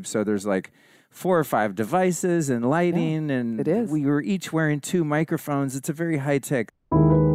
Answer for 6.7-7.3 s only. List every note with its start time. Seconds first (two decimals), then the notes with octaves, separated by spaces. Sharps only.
6.91 D#2 D#3 G#3 E4
7.10 B4